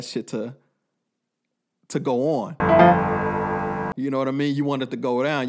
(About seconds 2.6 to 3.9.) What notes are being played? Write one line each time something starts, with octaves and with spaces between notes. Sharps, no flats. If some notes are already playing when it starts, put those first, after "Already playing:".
Already playing: G1 F2
E4
F3 F4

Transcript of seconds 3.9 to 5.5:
You know what I mean? You want it to go down.